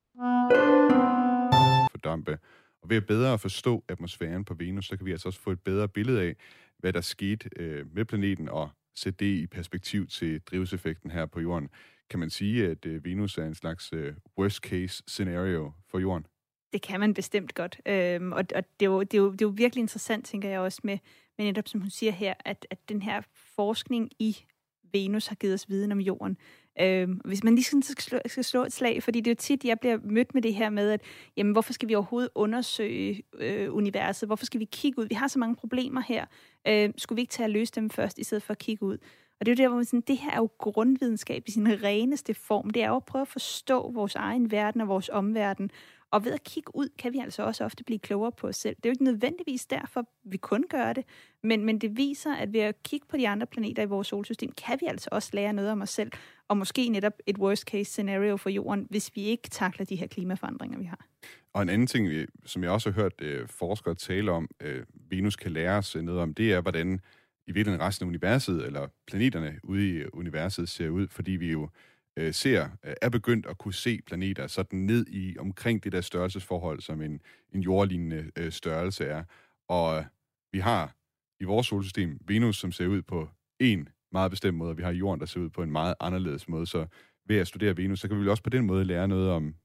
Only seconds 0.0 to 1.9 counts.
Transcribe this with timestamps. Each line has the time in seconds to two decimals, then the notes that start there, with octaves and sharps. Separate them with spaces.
0.18 B3
0.50 D4 B4 C5
0.90 B3 C4
1.52 C3 A5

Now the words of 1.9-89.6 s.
fordampe. Og ved at bedre forstå atmosfæren på Venus, så kan vi altså også få et bedre billede af, hvad der skete øh, med planeten, og sætte det i perspektiv til drivhuseffekten her på jorden. Kan man sige, at øh, Venus er en slags øh, worst case scenario for jorden? Det kan man bestemt godt. Øhm, og og det, er jo, det, er jo, det er jo virkelig interessant, tænker jeg også, med, med netop som hun siger her, at, at den her forskning i Venus har givet os viden om jorden. Øhm, hvis man lige sådan skal slå, skal slå et slag, fordi det er jo tit, jeg bliver mødt med det her med, at jamen, hvorfor skal vi overhovedet undersøge øh, universet? Hvorfor skal vi kigge ud? Vi har så mange problemer her. Øh, skulle vi ikke tage at løse dem først, i stedet for at kigge ud? Og det er jo der, hvor man sådan, det her er jo grundvidenskab i sin reneste form. Det er jo at prøve at forstå vores egen verden og vores omverden. Og ved at kigge ud, kan vi altså også ofte blive klogere på os selv. Det er jo ikke nødvendigvis derfor, vi kun gør det, men, men det viser, at ved at kigge på de andre planeter i vores solsystem, kan vi altså også lære noget om os selv, og måske netop et worst case scenario for jorden, hvis vi ikke takler de her klimaforandringer, vi har. Og en anden ting, som jeg også har hørt øh, forskere tale om, øh, Venus kan lære os øh, noget om, det er, hvordan i virkeligheden resten af universet, eller planeterne ude i universet ser ud, fordi vi jo øh, ser, øh, er begyndt at kunne se planeter sådan ned i omkring det der størrelsesforhold, som en, en jordlignende øh, størrelse er. Og øh, vi har i vores solsystem Venus, som ser ud på en meget bestemt måde, og vi har jorden, der ser ud på en meget anderledes måde. Så ved at studere Venus, så kan vi vel også på den måde lære noget om,